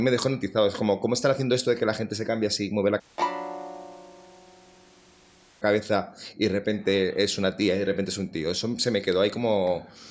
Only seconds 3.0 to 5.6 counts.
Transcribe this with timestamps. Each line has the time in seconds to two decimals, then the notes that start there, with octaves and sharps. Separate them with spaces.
3.18 F3 F#3 D4 B5